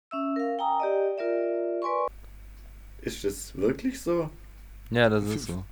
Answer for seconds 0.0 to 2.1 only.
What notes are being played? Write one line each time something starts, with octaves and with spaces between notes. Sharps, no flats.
C#4 E5 E6
A#4 F5
G5 G#5 A#5 D#6
G4 D5 D#5
F4 A#4 D5 E5
B4 D5 G#5 C6 C#6